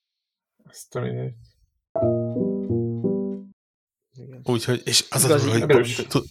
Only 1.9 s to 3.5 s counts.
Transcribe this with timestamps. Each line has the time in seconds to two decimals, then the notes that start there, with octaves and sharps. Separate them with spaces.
1.96 E5
2.01 A#2 D#5
2.35 G3 B3
2.69 A#2
3.04 G3 B3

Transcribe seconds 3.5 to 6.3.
Úgyhogy, és az az, hogy